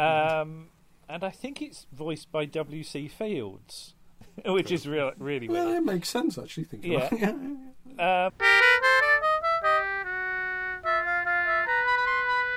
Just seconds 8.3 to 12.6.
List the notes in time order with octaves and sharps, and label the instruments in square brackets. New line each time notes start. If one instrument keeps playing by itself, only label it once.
[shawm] G4 [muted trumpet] A#4
[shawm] B4
[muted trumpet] A4 [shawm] C5
[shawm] D5
D#5
E5
[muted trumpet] G4 [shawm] D#5
[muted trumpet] F#4
[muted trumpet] F4 [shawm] E5
[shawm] F5
[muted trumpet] F4 [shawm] F5
[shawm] E5
[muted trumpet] B4 [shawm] A#5
[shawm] B5
B5
C6
B5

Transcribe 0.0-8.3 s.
um, and I think it's voiced by W.C. Fields, which is real, really well, weird. it makes sense actually. Thinking yeah.